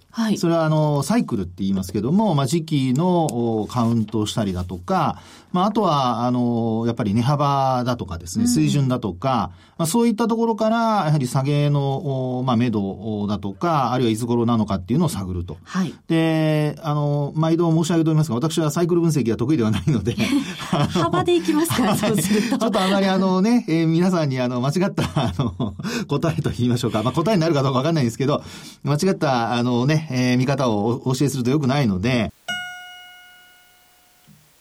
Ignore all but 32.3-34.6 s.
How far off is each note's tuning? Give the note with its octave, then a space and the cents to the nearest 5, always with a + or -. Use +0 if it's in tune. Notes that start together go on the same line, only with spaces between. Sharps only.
F#5 -40